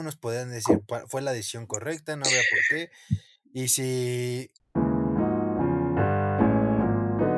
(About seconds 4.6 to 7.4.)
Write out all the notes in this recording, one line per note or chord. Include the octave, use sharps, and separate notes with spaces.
D#2 C#3 E3 G#3
G#2 F3 A#3 D#4 F#4
E2 C#3 F3
G2 D3 G3
A1 A2 E3 G#3 C#4
G#1 G#2 F3 A#3
D3 F#3 B3 D#4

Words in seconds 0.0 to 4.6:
Unos podrían decir, fue la decisión correcta, no veo por qué. Y si.